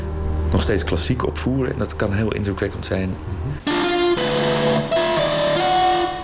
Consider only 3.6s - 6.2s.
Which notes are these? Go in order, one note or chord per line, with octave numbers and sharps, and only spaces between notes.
D4 F4
F4
D2 B4
F4 E5
D#3 D5
F4 F#5